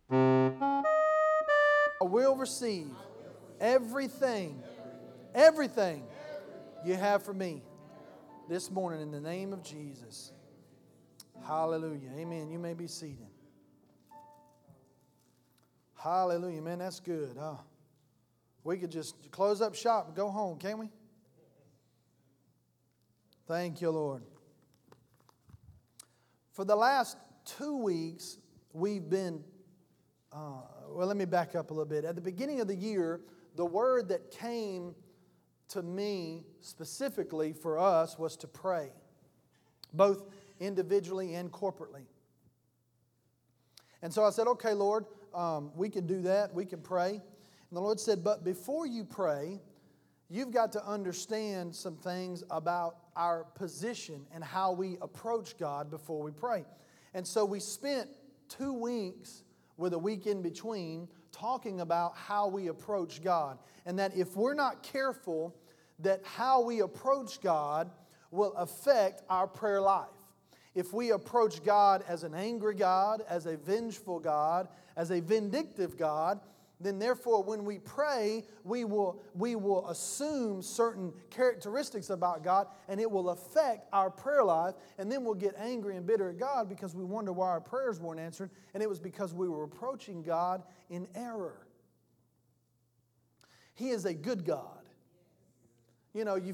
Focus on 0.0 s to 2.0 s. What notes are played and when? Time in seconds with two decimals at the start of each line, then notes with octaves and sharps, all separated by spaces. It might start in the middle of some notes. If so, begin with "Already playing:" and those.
0.11 C3
0.61 C#4
0.84 D#5
1.48 D5